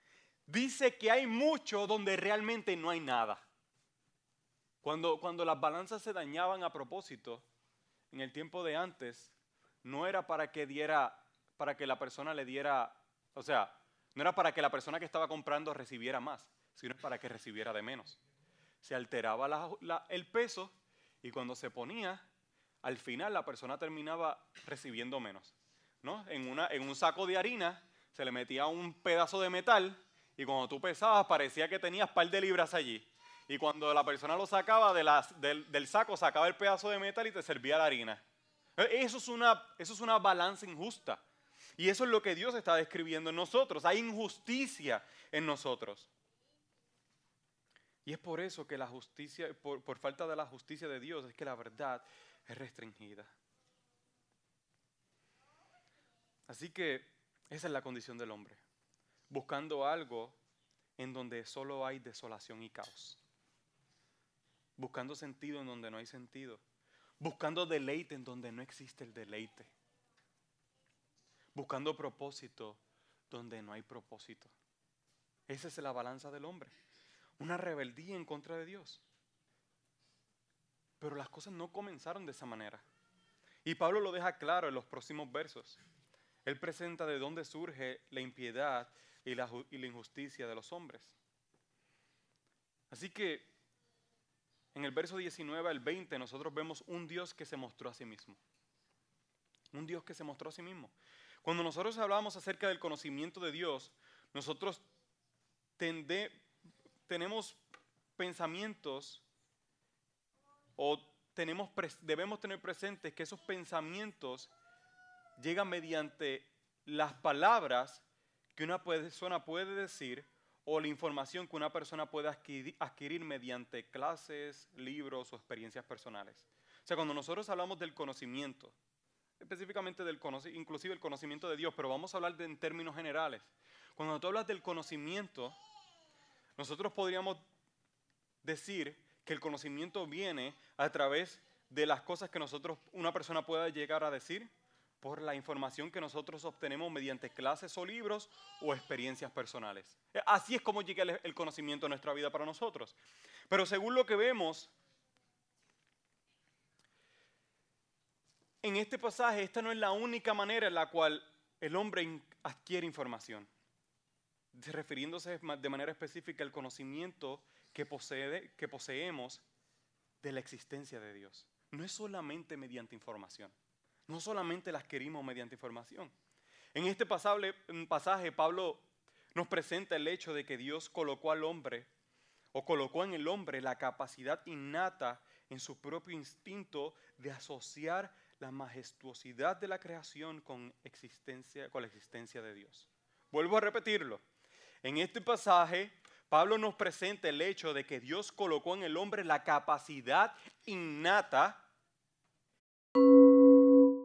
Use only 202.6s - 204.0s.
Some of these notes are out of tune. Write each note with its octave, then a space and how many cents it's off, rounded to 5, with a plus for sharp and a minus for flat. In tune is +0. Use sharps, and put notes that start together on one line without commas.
C#4 -15 B4 +15 B5 +0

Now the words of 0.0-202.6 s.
Dice que hay mucho donde realmente no hay nada. Cuando, cuando las balanzas se dañaban a propósito, en el tiempo de antes, no era para que diera, para que la persona le diera, o sea, no era para que la persona que estaba comprando recibiera más, sino para que recibiera de menos. Se alteraba el peso y cuando se ponía, al final la persona terminaba recibiendo menos. ¿no? En, una, en un saco de harina se le metía un pedazo de metal y cuando tú pesabas parecía que tenías par de libras allí. Y cuando la persona lo sacaba del, saco, sacaba el pedazo de metal y te servía la harina. Eso es, una, eso es una balanza injusta. Y eso es lo que Dios está describiendo en nosotros. Hay injusticia en nosotros. Y es por eso que la justicia, por falta de la justicia de Dios, es que la verdad es restringida. Así que esa es la condición del hombre, buscando algo en donde solo hay desolación y caos, buscando sentido en donde no hay sentido, buscando deleite en donde no existe el deleite, buscando propósito donde no hay propósito. Esa es la balanza del hombre, una rebeldía en contra de Dios. Pero las cosas no comenzaron de esa manera. Y Pablo lo deja claro en los próximos versos. Él presenta de dónde surge la impiedad y la, injusticia de los hombres. Así que en el verso 19 al 20 nosotros vemos un Dios que se mostró a sí mismo. Un Dios que se mostró a sí mismo. Cuando nosotros hablamos acerca del conocimiento de Dios, nosotros tenemos pensamientos o tenemos, debemos tener presentes que esos pensamientos llega mediante las palabras que una persona puede decir o la información que una persona puede adquirir, mediante clases, libros o experiencias personales. O sea, cuando nosotros hablamos del conocimiento, específicamente del conocimiento, inclusive el conocimiento de Dios, pero vamos a hablar de, en términos generales. Cuando tú hablas del conocimiento, nosotros podríamos decir que el conocimiento viene a través de las cosas que nosotros, una persona pueda llegar a decir, por la información que nosotros obtenemos mediante clases o libros o experiencias personales. Así es como llega el conocimiento a nuestra vida para nosotros. Pero según lo que vemos en este pasaje, esta no es la única manera en la cual el hombre adquiere información. Refiriéndose de manera específica al conocimiento que, posee, que poseemos de la existencia de Dios. No es solamente mediante información no solamente las querimos mediante información. En este pasaje, Pablo nos presenta el hecho de que Dios colocó al hombre o colocó en el hombre la capacidad innata en su propio instinto de asociar la majestuosidad de la creación con, existencia, con la existencia de Dios. Vuelvo a repetirlo. En este pasaje, Pablo nos presenta el hecho de que Dios colocó en el hombre la capacidad innata